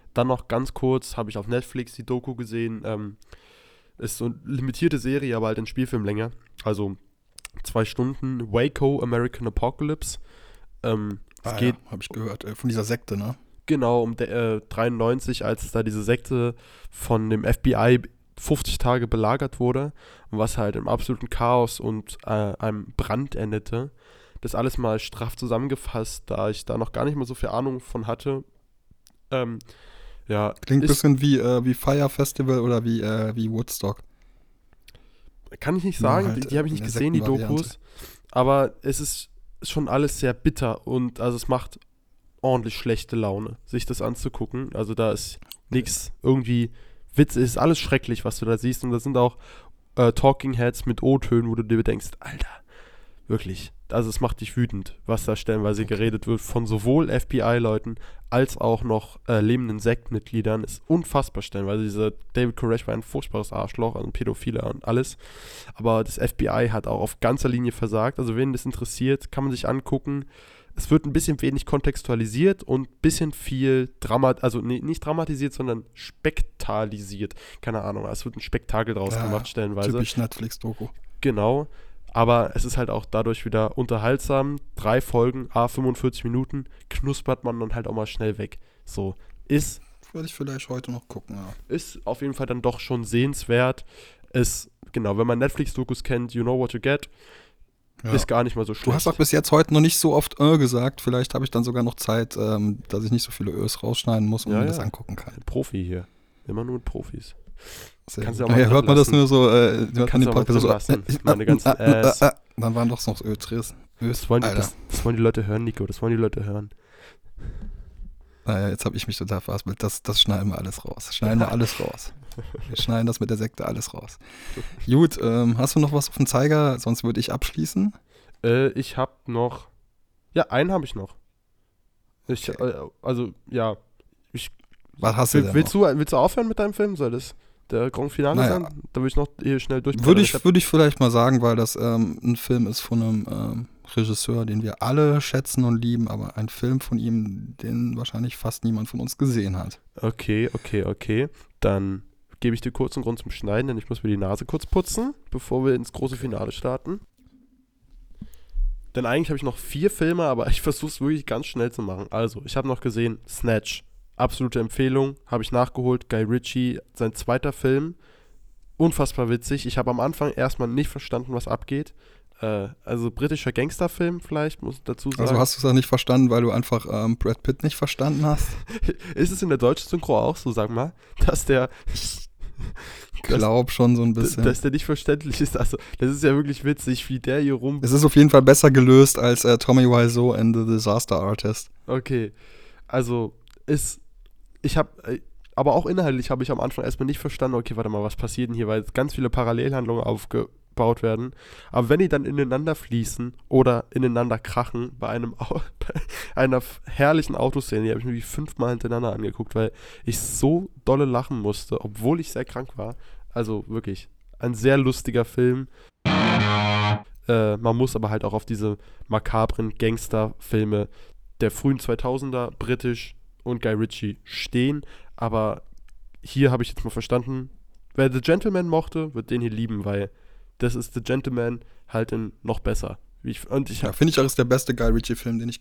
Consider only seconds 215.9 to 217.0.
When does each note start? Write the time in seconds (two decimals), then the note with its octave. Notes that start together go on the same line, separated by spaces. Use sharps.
216.06 F#2 D#3
216.21 A2 F3
216.39 G#2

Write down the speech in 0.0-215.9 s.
Dann noch ganz kurz, habe ich auf Netflix die Doku gesehen. Ähm, ist so eine limitierte Serie, aber halt in Spielfilmlänge. Also zwei Stunden. Waco American Apocalypse. Ähm, es Ah, geht ja, habe ich gehört, äh, von dieser Sekte, ne? genau um de, äh, 93, als es da diese Sekte von dem FBI 50 Tage belagert wurde und was halt im absoluten Chaos und äh, einem Brand endete. Das alles mal straff zusammengefasst, da ich da noch gar nicht mal so viel Ahnung von hatte. Ähm, ja, Klingt ein bisschen wie, äh, wie Fire Festival oder wie, äh, wie Woodstock. Kann ich nicht sagen, halt, die, die habe ich nicht gesehen, die. Dokus. Aber es ist schon alles sehr bitter und also es macht ordentlich schlechte Laune, sich das anzugucken. Also da ist nichts irgendwie Witz, es ist alles schrecklich, was du da siehst. Und da sind auch äh, Talking Heads mit O-Tönen, wo du dir denkst, Alter, wirklich. Also es macht dich wütend, was da stellenweise Okay. geredet wird von sowohl FBI-Leuten als auch noch äh, lebenden Sektmitgliedern. Ist unfassbar stellenweise. Dieser David Koresh war ein furchtbares Arschloch, also ein Pädophiler und alles. Aber das FBI hat auch auf ganzer Linie versagt. Also wen das interessiert, kann man sich angucken. Es wird ein bisschen wenig kontextualisiert und ein bisschen viel Dramat, also nee, nicht dramatisiert, sondern spektalisiert. Keine Ahnung, es wird ein Spektakel draus Ja, gemacht stellenweise. Typisch Netflix-Doku. Genau. Aber es ist halt auch dadurch wieder unterhaltsam. Drei Folgen, a 45 Minuten, knuspert man dann halt auch mal schnell weg. So, ist, Würde ich vielleicht heute noch gucken, ja. ist auf jeden Fall dann doch schon sehenswert. Es, genau, wenn man Netflix-Dokus kennt, you know what you get, ja. ist gar nicht mal so schlecht. Du hast auch bis jetzt heute noch nicht so oft äh gesagt. Vielleicht habe ich dann sogar noch Zeit, ähm, dass ich nicht so viele Ös rausschneiden muss und Ja, mir ja. das angucken kann. Profi hier. Immer nur mit Profis. Sehr Kannst gut. Naja, hört man das nur so, äh, hört man den Podcast so, lassen. äh, Meine ganzen äh, äh, Äs. dann waren doch noch Ös. Das wollen, die, das, das wollen die Leute hören, Nico. Das wollen die Leute hören. Naja, jetzt habe ich mich total verhaspelt. Das, das schneiden wir alles raus. Schneiden wir alles raus. Wir schneiden das mit der Sekte alles raus. Gut, ähm, hast du noch was auf dem Zeiger? Sonst würde ich abschließen. Äh, ich habe noch. Ja, einen habe ich noch. Ich, Okay. äh, also, ja. Was hast du denn willst, du, willst du aufhören mit deinem Film? Soll das der Grand Finale Naja. sein? Da will ich noch hier schnell durch. noch? Würde ich, würde ich vielleicht mal sagen, weil das ähm, ein Film ist von einem ähm, Regisseur, den wir alle schätzen und lieben, aber ein Film von ihm, den wahrscheinlich fast niemand von uns gesehen hat. Okay, okay, okay. Dann gebe ich dir kurz einen Grund zum Schneiden, denn ich muss mir die Nase kurz putzen, bevor wir ins große Finale starten. Denn eigentlich habe ich noch vier Filme, aber ich versuche es wirklich ganz schnell zu machen. Also, ich habe noch gesehen Snatch. Absolute Empfehlung. Habe ich nachgeholt. Guy Ritchie, sein zweiter Film. Unfassbar witzig. Ich habe am Anfang erstmal nicht verstanden, was abgeht. Äh, also britischer Gangsterfilm vielleicht, muss ich dazu sagen. Also hast du es auch nicht verstanden, weil du einfach ähm, Brad Pitt nicht verstanden hast? Ist es in der deutschen Synchro auch so, sag mal, dass der Ich glaube schon so ein bisschen. dass der nicht verständlich ist. Also, das ist ja wirklich witzig, wie der hier rum. Es ist auf jeden Fall besser gelöst als äh, Tommy Wiseau in The Disaster Artist. Okay. Also, ist. Ich habe. Aber auch inhaltlich habe ich am Anfang erstmal nicht verstanden, okay, warte mal, was passiert denn hier, weil ganz viele Parallelhandlungen aufgebaut werden. Aber wenn die dann ineinander fließen oder ineinander krachen bei einem einer herrlichen Autoszene, die habe ich mir fünfmal hintereinander angeguckt, weil ich so dolle lachen musste, obwohl ich sehr krank war. Also wirklich, ein sehr lustiger Film.